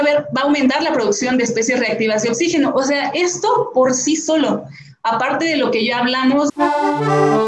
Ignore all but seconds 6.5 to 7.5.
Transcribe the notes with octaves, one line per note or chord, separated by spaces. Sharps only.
D4 F4
G4
D3 A4
G4
A3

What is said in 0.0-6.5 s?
haber, va a aumentar la producción de especies reactivas de oxígeno. O sea, esto por sí solo, aparte de lo que ya hablamos